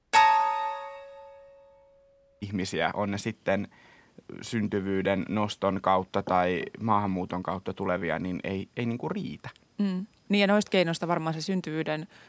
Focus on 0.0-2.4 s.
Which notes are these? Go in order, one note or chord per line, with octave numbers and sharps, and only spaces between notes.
C#5 A5 A#5 D#6